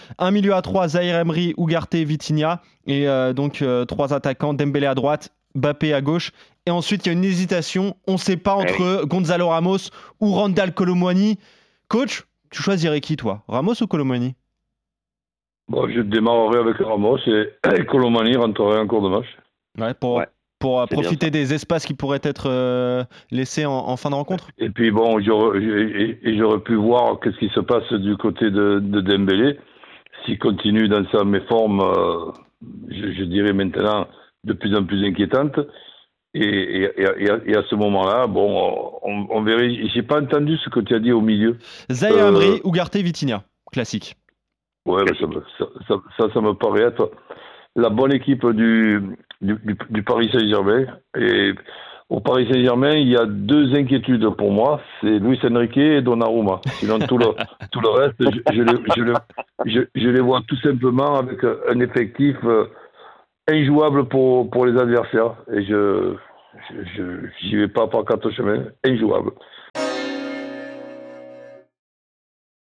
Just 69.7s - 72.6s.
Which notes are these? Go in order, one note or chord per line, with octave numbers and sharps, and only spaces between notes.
B2 C#4 D#4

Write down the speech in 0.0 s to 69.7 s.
Un milieu à trois, Zahir Emery, Ugarte, Vitinha. Et euh, donc trois attaquants, Dembélé à droite, Bappé à gauche. Et ensuite, il y a une hésitation. On ne sait pas Eh entre Gonzalo Ramos ou Randall Colomwani. Coach, tu choisirais qui, toi? Ramos ou Colomwani? Bon, je démarrerai avec Ramos et, et Colomani rentrerait en cours de match. Ouais, pour, Ouais, pour euh, profiter des espaces qui pourraient être euh, laissés en, en fin de rencontre Et puis bon, j'aurais pu voir qu'est-ce qui se passe du côté de, de Dembélé. S'il continue dans sa méforme, euh, je, je dirais maintenant de plus en plus inquiétante. Et, et, et, et à, et à ce moment-là, bon, on, on verrait. J'ai pas entendu ce que tu as dit au milieu. Zahir Euh, Ugarte, Vitinha. Classique. Ouais, ça, ça, ça me paraît être la bonne équipe du, du, du, du Paris Saint-Germain. Et au Paris Saint-Germain, il y a deux inquiétudes pour moi, c'est Luis Enrique et Donnarumma. Sinon, tout le, tout le reste, je, je, les, je, les, je, les vois tout simplement avec un effectif euh, injouable pour, pour les adversaires. Et je je j'y vais pas par quatre chemins, injouable.